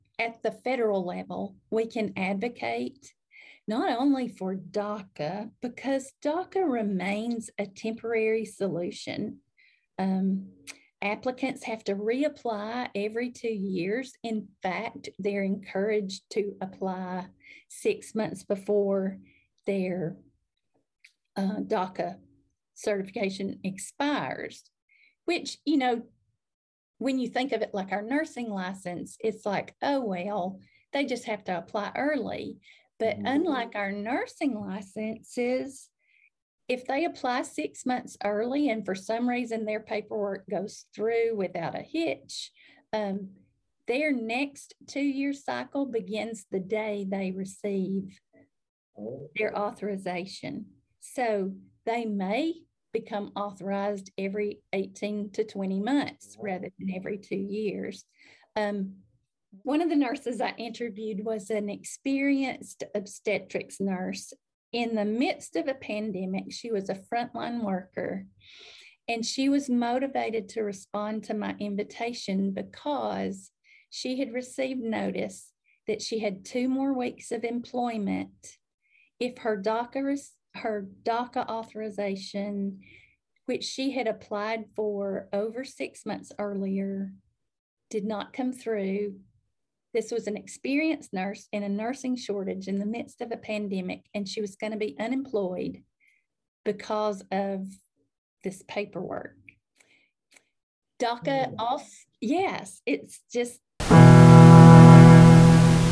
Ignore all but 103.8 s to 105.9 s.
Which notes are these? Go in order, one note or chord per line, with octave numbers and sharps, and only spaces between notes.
B2 E3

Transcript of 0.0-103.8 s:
at the federal level, we can advocate not only for DACA, because DACA remains a temporary solution. Um, applicants have to reapply every two years. In fact, they're encouraged to apply six months before their uh, DACA certification expires, which, you know, when you think of it like our nursing license, it's like, oh, well, they just have to apply early. But mm-hmm. unlike our nursing licenses, if they apply six months early and for some reason their paperwork goes through without a hitch, um, their next two year cycle begins the day they receive their authorization. So they may become authorized every 18 to 20 months rather than every two years. Um, one of the nurses I interviewed was an experienced obstetrics nurse. In the midst of a pandemic, she was a frontline worker and she was motivated to respond to my invitation because she had received notice that she had two more weeks of employment. If her DACA, her DACA authorization, which she had applied for over six months earlier, did not come through this was an experienced nurse in a nursing shortage in the midst of a pandemic, and she was going to be unemployed because of this paperwork. DACA, mm. also, yes, it's just